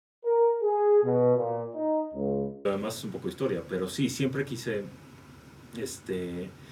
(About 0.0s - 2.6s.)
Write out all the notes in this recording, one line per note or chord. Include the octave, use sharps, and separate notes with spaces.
A#4
G#4
B2
A#2
D#4
C#2